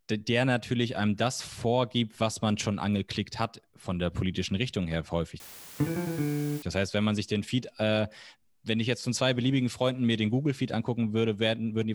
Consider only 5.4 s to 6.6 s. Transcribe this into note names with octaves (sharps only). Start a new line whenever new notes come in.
D3
E3
F3
E3
D3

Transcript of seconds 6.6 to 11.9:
Das heißt, wenn man sich den Feed, äh, wenn ich jetzt von zwei beliebigen Freunden mir den Google-Feed angucken würde, werden, würden die